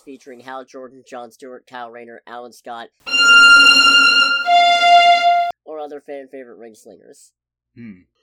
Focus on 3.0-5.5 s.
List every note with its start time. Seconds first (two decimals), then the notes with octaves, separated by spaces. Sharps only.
3.11 F6
4.47 F5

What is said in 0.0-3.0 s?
featuring Hal Jordan, John Stewart, Kyle Rayner, Alan Scott,